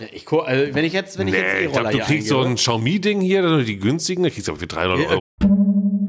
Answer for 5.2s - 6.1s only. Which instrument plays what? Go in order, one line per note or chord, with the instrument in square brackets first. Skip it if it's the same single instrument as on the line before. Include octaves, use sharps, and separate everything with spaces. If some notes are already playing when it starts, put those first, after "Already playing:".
[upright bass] G3 G#3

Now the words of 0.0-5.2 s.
Ich, also wenn ich jetzt, wenn ich jetzt Nee, ich E-Roller glaube, du hier kriegst so eingebe, ein Xiaomi-Ding hier, die günstigen, da kriegst du aber für 300 Ja, Euro.